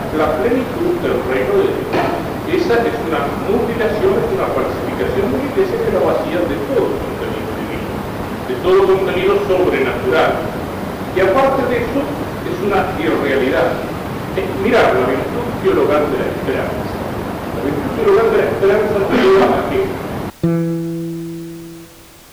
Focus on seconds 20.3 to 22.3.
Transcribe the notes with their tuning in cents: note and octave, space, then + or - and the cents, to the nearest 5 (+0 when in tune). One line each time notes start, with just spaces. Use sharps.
E3 +15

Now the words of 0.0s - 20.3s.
la plenitud del reino de Dios. Esa es una mutilación, es una falsificación de la iglesia que la vacía de todo contenido divino, de todo contenido sobrenatural. Y aparte de eso, es una irrealidad, es mirar la virtud teologal de la esperanza. La virtud teologal de la esperanza nos lleva a qué?